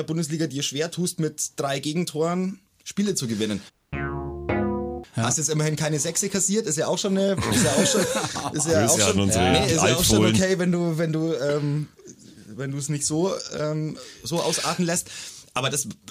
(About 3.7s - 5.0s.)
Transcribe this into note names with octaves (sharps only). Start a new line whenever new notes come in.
D2 C#3 A3 F4
G#2 F3 G#3 B3